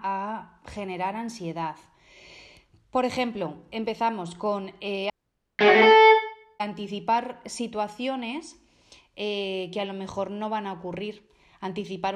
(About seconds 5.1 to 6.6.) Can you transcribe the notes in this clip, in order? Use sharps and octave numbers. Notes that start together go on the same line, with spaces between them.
G#3
F#4
A3
A4